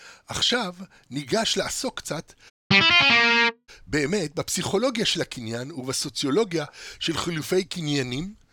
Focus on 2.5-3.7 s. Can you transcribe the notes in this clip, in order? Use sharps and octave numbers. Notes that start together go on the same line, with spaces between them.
G3
E4
F4
C#4
A#3